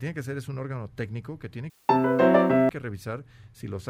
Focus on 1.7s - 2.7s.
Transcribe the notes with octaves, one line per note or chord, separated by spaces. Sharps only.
C3 A5
B4
F#3 C4 E4 C5
D5
C3 E5